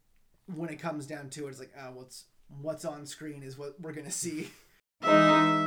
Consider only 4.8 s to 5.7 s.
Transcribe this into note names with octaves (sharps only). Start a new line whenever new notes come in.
E3 G#3 D#4 E5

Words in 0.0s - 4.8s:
when it comes down to it it's like uh what's what's on screen is what we're gonna see